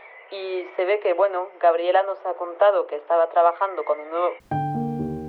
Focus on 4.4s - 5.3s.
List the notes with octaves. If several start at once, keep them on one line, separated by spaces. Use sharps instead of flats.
D3 G5
A#3
D#2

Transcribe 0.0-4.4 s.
Y se ve que, bueno, Gabriela nos ha contado que estaba trabajando con un nuevo